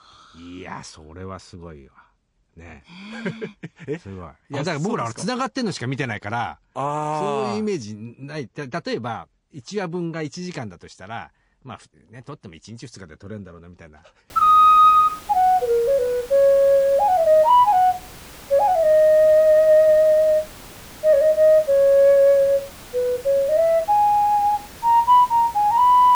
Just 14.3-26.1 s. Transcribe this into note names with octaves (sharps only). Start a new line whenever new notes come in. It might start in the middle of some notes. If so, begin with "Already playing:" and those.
E6
D#6
G#5
F#5
B4
A#4
C#5
B4
C#5
G#5
F#5
E5
D#5
A#5
B5
G#5
F#5
C#5
G#5
F#5
E5
D#5
D#5
C#5
D#5
D#5
C#5
B4
C#5
D#5
E5
G#5
A#5
B5
A#5
G#5
A#5
B5